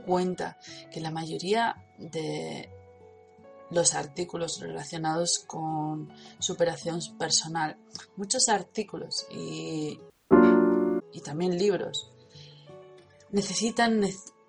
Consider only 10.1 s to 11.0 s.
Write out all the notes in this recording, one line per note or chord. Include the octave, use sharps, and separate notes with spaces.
F#3 A#3 D4 F4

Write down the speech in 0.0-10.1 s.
cuenta que la mayoría de los artículos relacionados con superación personal, muchos artículos y,